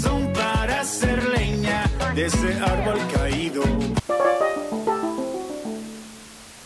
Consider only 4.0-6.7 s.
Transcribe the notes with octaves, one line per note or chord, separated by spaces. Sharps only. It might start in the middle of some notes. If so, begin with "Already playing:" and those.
F4 D5
C#5
F4 D5
G4 D#5
D4
A3
G4 A4
E4
C4
F#4
D4
A3